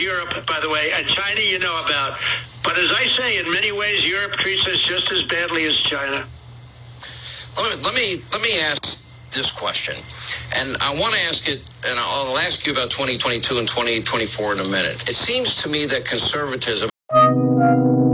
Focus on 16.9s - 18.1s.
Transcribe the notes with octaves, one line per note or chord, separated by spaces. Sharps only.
C3 D#3 B3 D#5
F5